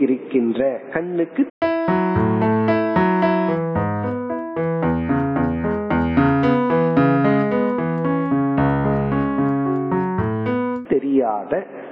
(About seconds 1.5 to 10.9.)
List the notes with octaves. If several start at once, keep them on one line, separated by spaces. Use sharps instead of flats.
E4
F#3
A2
A3
E4
F#3
E4
E3
G#2
B3
E4
E3
E2
C#3
E2
G#3
E2
C#3
B3
E3
C#3
G#3
B3
E3
C#4
C#3
C#2
G#3
C#4
C#3
F#4
F#3
A2
B3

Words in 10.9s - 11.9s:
தெரியாத